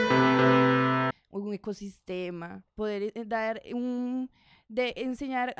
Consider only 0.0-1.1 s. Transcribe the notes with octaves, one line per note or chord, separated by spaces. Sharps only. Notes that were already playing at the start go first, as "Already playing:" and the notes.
Already playing: A3 B4
C3
C3